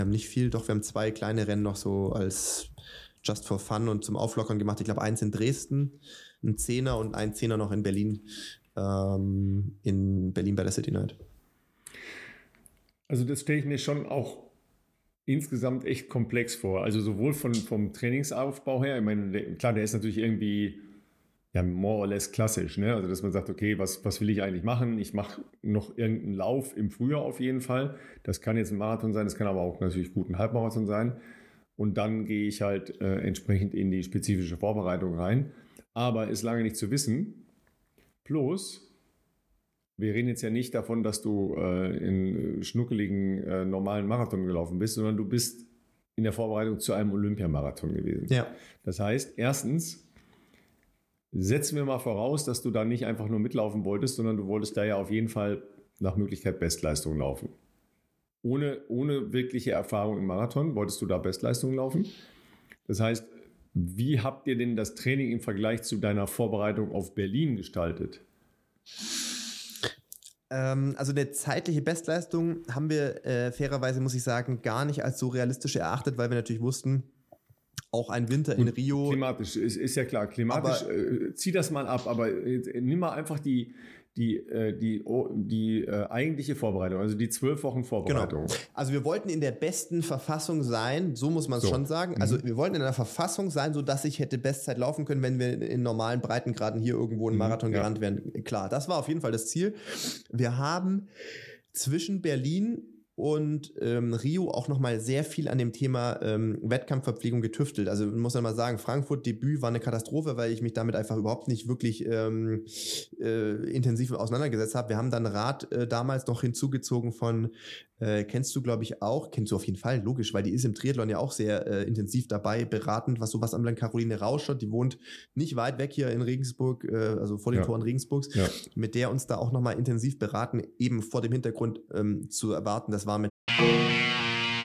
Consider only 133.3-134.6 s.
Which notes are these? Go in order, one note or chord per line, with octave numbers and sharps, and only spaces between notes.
A#2
B2 D3 F3 A#3 F4 A#4
B2
A#2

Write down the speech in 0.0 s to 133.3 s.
haben nicht viel, doch wir haben zwei kleine Rennen noch so als just for fun und zum Auflockern gemacht. Ich glaube, eins in Dresden, ein Zehner und ein Zehner noch in Berlin, ähm, in Berlin bei der City Night. Also das stelle ich mir schon auch insgesamt echt komplex vor. Also sowohl von, vom Trainingsaufbau her, ich meine, klar, der ist natürlich irgendwie ja, more or less klassisch, ne? Also dass man sagt, okay, was, was will ich eigentlich machen? Ich mache noch irgendeinen Lauf im Frühjahr auf jeden Fall. Das kann jetzt ein Marathon sein, das kann aber auch natürlich gut ein Halbmarathon sein. Und dann gehe ich halt äh, entsprechend in die spezifische Vorbereitung rein. Aber ist lange nicht zu wissen. Plus, wir reden jetzt ja nicht davon, dass du äh, in schnuckeligen äh, normalen Marathon gelaufen bist, sondern du bist in der Vorbereitung zu einem Olympiamarathon gewesen. Ja. Das heißt, erstens, setzen wir mal voraus, dass du da nicht einfach nur mitlaufen wolltest, sondern du wolltest da ja auf jeden Fall nach Möglichkeit Bestleistung laufen. Ohne, ohne wirkliche Erfahrung im Marathon wolltest du da Bestleistung laufen. Das heißt, wie habt ihr denn das Training im Vergleich zu deiner Vorbereitung auf Berlin gestaltet? Ähm, also eine zeitliche Bestleistung haben wir äh, fairerweise, muss ich sagen, gar nicht als so realistisch erachtet, weil wir natürlich wussten, auch ein Winter in Rio. Klimatisch, ist, ist ja klar. Klimatisch, aber, äh, zieh das mal ab, aber äh, nimm mal einfach die, die, äh, die, oh, die äh, eigentliche Vorbereitung, also die zwölf Wochen Vorbereitung. Genau. Also wir wollten in der besten Verfassung sein, so muss man es so. schon sagen. Also mhm. wir wollten in einer Verfassung sein, so dass ich hätte Bestzeit laufen können, wenn wir in normalen Breitengraden hier irgendwo einen mhm, Marathon mhm, gerannt ja. wären. Klar, das war auf jeden Fall das Ziel. Wir haben zwischen Berlin und ähm, Rio auch nochmal sehr viel an dem Thema ähm, Wettkampfverpflegung getüftelt. Also muss man mal sagen, Frankfurt Debüt war eine Katastrophe, weil ich mich damit einfach überhaupt nicht wirklich ähm, äh, intensiv auseinandergesetzt habe. Wir haben dann Rad äh, damals noch hinzugezogen von äh, kennst du, glaube ich, auch, kennst du auf jeden Fall, logisch, weil die ist im Triathlon ja auch sehr äh, intensiv dabei, beratend, was sowas anbelangt. Caroline Rauscher, die wohnt nicht weit weg hier in Regensburg, äh, also vor den ja. Toren Regensburgs, ja. mit der uns da auch nochmal intensiv beraten, eben vor dem Hintergrund ähm, zu erwarten, dass warme